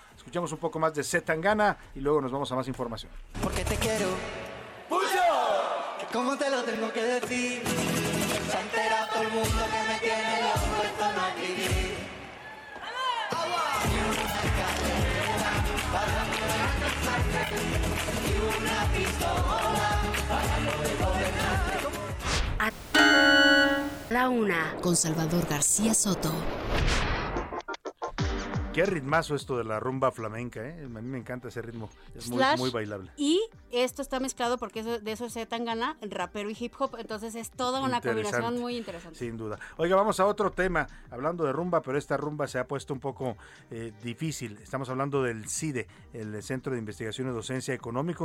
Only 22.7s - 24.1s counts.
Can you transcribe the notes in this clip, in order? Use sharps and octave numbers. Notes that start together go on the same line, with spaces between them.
D4 D#4 G#4 F5 F#6
C#4